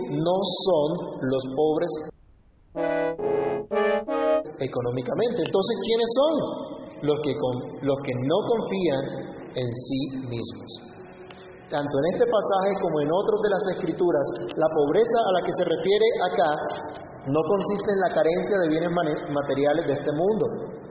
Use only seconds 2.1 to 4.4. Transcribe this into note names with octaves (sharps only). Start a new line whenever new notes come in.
E3 D4 E4 B4 D#5
F2 A2 C#3 A3 G#4
G#3 A3 G#4 D5
C#4 D#4 A#4 D#5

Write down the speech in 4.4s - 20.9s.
económicamente. Entonces, ¿quiénes son? Los que, no confían en sí mismos. Tanto en este pasaje como en otros de las escrituras, la pobreza a la que se refiere acá no consiste en la carencia de bienes materiales de este mundo,